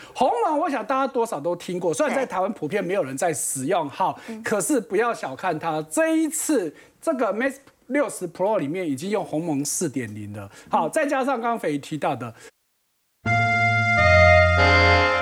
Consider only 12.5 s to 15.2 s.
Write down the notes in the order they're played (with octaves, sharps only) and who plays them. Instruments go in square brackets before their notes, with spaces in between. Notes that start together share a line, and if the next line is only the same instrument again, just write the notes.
[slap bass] A2 A3 A#3 [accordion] F5
[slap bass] F2 [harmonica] D#5
[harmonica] C4 D4 G#4